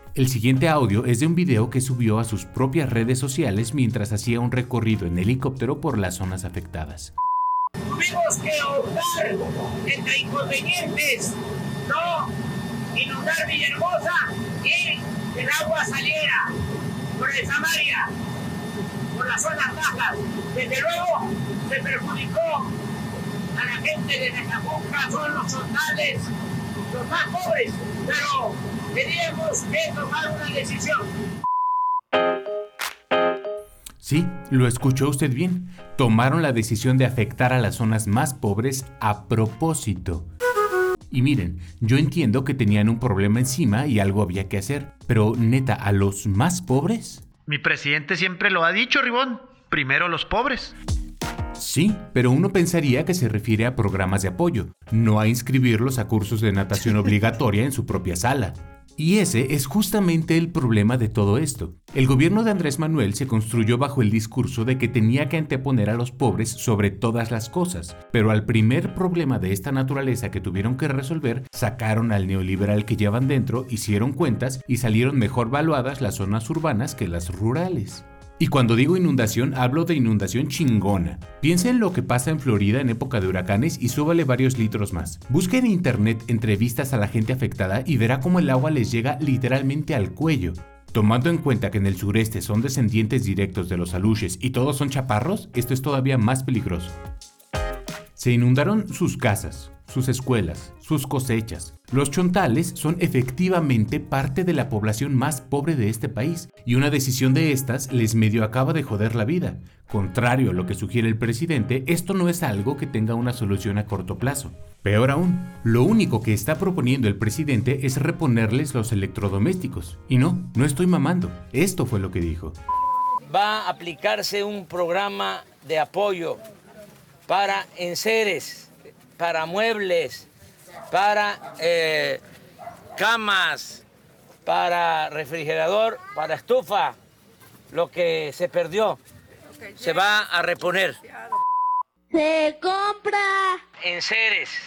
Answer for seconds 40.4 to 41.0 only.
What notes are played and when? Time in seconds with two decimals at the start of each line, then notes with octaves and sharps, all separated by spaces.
40.41 B4
40.55 G#4
40.71 F#4